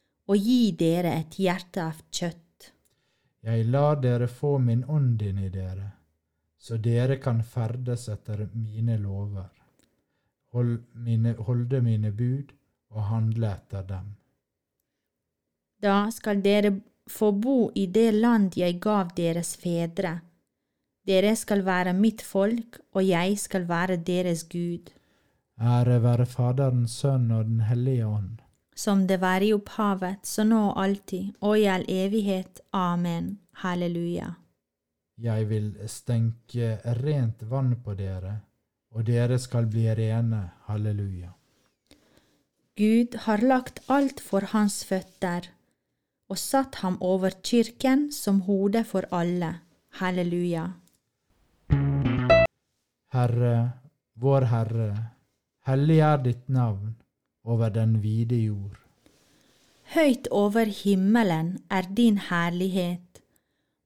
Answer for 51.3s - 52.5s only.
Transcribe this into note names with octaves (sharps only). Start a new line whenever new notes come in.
D2 C#3
A#2 C4
B2
A#1 E5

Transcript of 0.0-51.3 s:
og gi dere et hjerte av kjøtt. Jeg lar dere få min ånd inn i dere, så dere kan ferdes etter mine lover, hold mine, holde mine bud og handle etter dem. Da skal dere få bo i det land jeg gav deres fedre. Dere skal være mitt folk, og jeg skal være deres Gud. Ære være Faderens Sønnen og Den hellige ånd. Som det var i opphavet, så nå og alltid, og i all evighet. Amen. Halleluja. Jeg vil stenke rent vann på dere, og dere skal bli rene. Halleluja. Gud har lagt alt for hans føtter og satt ham over kirken som hode for alle. Halleluja.